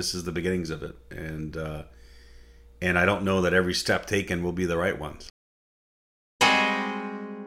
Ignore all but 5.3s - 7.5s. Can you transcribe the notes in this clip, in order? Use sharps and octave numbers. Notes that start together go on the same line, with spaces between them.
G3 G#3 C4 F#4 G#4 D#5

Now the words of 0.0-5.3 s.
This is the beginnings of it, and uh, and I don't know that every step taken will be the right ones.